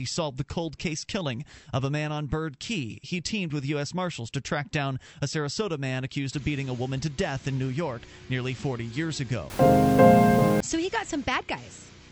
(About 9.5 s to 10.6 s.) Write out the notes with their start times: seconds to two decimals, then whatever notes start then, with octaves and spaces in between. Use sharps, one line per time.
9.59 F2 C3 D#3 G#3 C5 F5
9.99 A#2 F3 G#3 C5 F5
10.38 D#3 G#3